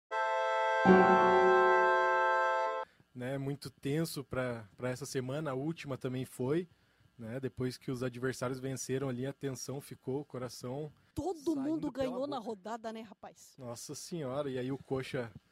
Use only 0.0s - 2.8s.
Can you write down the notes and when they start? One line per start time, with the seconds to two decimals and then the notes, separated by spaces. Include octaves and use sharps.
0.11 A4 C5 E5
0.85 F#4 C#5 G5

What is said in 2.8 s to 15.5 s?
né, muito tenso para essa semana. A última também foi, né, depois que os adversários venceram ali, a tensão ficou, o coração. Todo mundo ganhou na rodada, né, rapaz? Nossa senhora, e aí o Coxa